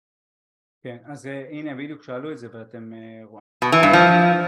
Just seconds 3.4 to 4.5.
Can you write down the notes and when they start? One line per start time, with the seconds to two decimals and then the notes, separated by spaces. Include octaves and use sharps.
3.62 B2
3.72 E3
3.83 G2
3.93 F3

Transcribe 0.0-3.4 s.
כן, אז אה, הנה בדיוק שאלו את זה ואתם אה,